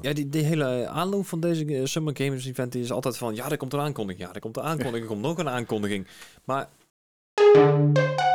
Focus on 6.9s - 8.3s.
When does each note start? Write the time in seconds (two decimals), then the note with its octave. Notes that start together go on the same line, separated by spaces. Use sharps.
7.38 G#4
7.55 D3
7.96 C5
8.18 F#5